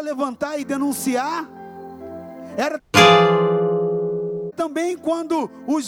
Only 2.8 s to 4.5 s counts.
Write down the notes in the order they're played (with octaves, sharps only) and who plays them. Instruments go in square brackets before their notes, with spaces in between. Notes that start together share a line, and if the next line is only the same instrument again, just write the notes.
[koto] E3 F3 F4 G#4 D5